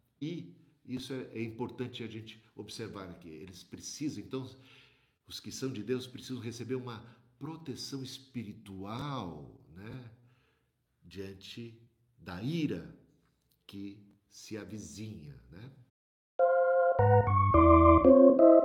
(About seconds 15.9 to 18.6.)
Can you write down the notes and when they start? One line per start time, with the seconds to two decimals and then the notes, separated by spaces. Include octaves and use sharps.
16.39 C5 F5
16.99 G#2 B4 F#5 A#5
17.27 G2 C#6
17.54 E2 E4 D5 C6 D6
18.05 C4 F4 C5 C#5
18.39 E4 C5 D#5 E5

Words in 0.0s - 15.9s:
E isso é, é importante a gente observar aqui. Eles precisam, então, os que são de Deus precisam receber uma proteção espiritual, né, diante da ira que se avizinha, né?